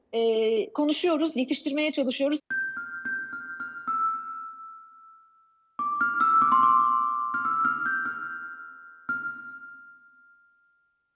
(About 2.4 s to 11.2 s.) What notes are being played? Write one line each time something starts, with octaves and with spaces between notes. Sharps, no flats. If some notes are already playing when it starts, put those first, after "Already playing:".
G6
F6
G6
F6
F6
E6
D6
F6
E6
D6
C6
D6
F6
E6
F6
G6
F6
F6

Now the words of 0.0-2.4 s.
e, konuşuyoruz, yetiştirmeye çalışıyoruz,